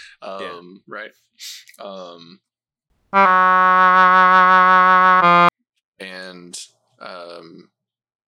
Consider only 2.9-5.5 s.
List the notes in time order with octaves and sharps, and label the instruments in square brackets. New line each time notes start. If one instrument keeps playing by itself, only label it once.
[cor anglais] G3
F#3
F3